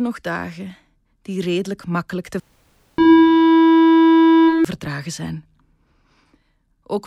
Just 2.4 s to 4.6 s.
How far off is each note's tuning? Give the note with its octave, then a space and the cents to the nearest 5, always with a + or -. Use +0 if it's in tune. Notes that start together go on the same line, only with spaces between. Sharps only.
E4 -15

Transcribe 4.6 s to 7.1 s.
verdragen zijn. Ook